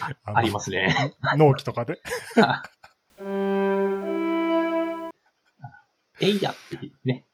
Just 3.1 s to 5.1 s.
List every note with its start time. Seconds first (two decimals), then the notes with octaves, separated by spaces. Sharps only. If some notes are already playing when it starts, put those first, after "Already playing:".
3.23 G3
4.06 E4